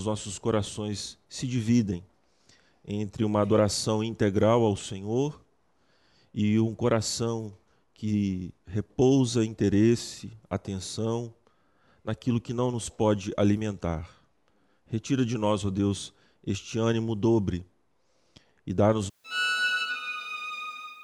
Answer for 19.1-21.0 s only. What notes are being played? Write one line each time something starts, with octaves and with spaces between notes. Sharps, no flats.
E6 F#6
D#6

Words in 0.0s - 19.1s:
os nossos corações se dividem entre uma adoração integral ao Senhor e um coração que repousa interesse, atenção naquilo que não nos pode alimentar. Retira de nós, ó Deus, este ânimo dobre e dá-nos